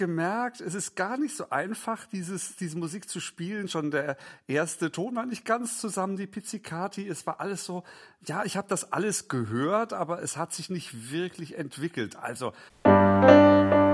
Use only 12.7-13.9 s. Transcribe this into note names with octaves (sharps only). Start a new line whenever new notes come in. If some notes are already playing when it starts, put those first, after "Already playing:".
G2 G3 D4
C4
D4
D4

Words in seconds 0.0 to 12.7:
gemerkt, es ist gar nicht so einfach, dieses, diese Musik zu spielen. Schon der erste Ton war nicht ganz zusammen, die Pizzicati. Es war alles so, ja, ich habe das alles gehört, aber es hat sich nicht wirklich entwickelt. Also